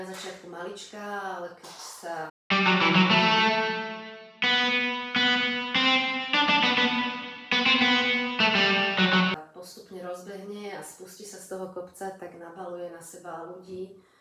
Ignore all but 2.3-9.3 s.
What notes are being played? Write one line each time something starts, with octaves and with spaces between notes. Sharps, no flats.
G3
F#3
E3
F#3
A3
B3
B3
C4
D4
D4
B3
B3
B3
C4
B3
A3
G3
F#3
F#3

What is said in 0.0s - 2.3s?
začiatku maličká, ale keď sa